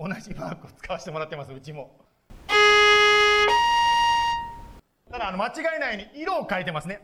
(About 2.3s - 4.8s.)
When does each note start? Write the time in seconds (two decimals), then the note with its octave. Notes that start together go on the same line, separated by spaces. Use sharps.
2.50 G#4
3.49 A#5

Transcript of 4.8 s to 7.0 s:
ただ、あの、間違いないように色を変えてますね。